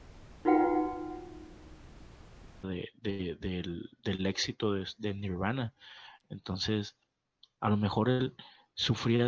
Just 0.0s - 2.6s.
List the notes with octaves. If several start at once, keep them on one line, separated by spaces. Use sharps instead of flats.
D#4 F4 F#4 B4 F#5 G5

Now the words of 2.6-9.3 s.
de, del, éxito de, Nirvana. Entonces, a lo mejor él sufría